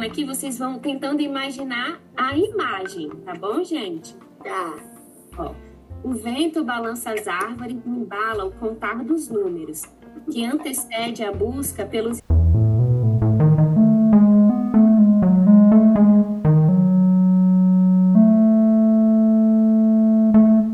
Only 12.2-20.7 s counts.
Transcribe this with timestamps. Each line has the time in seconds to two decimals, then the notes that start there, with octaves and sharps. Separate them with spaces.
12.30 E2
12.54 A2
12.79 B2
13.03 A2
13.22 A2
13.40 D#3
13.58 D#3
13.76 A3
14.13 G#3
14.50 B3
14.74 A3
14.98 G#3
15.22 F#3
15.47 G#3
15.72 A3
15.96 G#3
16.45 D#3
16.69 F#3
18.15 A3
20.34 A3